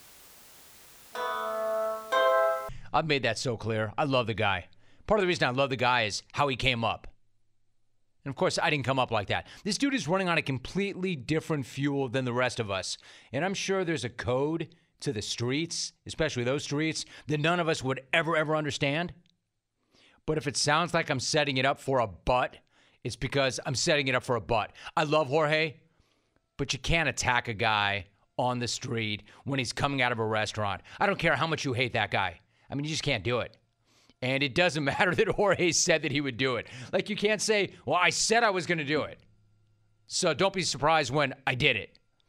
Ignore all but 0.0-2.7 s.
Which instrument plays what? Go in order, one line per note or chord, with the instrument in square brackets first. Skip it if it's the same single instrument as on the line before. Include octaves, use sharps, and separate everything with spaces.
[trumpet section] A3 E5 [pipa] B3
[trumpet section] G#4 E5 [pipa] C5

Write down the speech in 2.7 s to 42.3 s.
I've made that so clear. I love the guy. Part of the reason I love the guy is how he came up. And of course, I didn't come up like that. This dude is running on a completely different fuel than the rest of us. And I'm sure there's a code to the streets, especially those streets, that none of us would ever, ever understand. But if it sounds like I'm setting it up for a butt, it's because I'm setting it up for a butt. I love Jorge but you can't attack a guy on the street when he's coming out of a restaurant. I don't care how much you hate that guy. I mean, you just can't do it. And it doesn't matter that Jorge said that he would do it. Like, you can't say, well, I said I was going to do it. So don't be surprised when I did it.